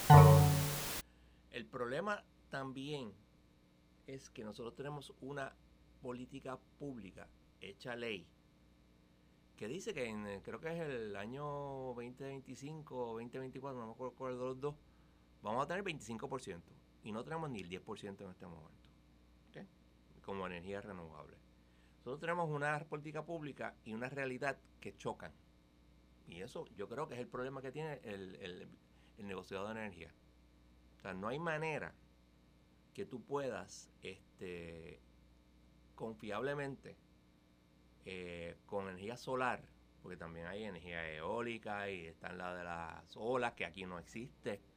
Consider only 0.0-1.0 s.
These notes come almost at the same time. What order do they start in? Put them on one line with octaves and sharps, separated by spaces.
D3 F#2 F#3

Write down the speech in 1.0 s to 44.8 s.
El problema también es que nosotros tenemos una política pública hecha ley que dice que en, creo que es el año 2025 o 2024, no me acuerdo cuál de los dos, vamos a tener 25% y no tenemos ni el 10% en este momento como energía renovable. Nosotros tenemos una política pública y una realidad que chocan. Y eso yo creo que es el problema que tiene el, el, el negociado de energía. O sea, no hay manera que tú puedas este, confiablemente eh, con energía solar, porque también hay energía eólica y están la de las olas que aquí no existe,